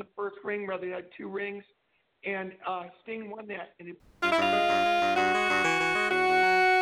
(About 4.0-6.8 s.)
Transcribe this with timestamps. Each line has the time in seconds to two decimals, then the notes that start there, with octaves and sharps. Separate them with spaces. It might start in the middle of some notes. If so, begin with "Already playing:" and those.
4.22 G2 F4
4.32 E4
4.38 G2 F4
4.53 G#3
4.69 G2
4.86 G#3
5.01 G2
5.17 G2 F#4
5.32 G#3
5.49 G2
5.64 E3
5.80 E3
5.95 G#3
6.11 E2 F#4
6.27 E2
6.42 F#3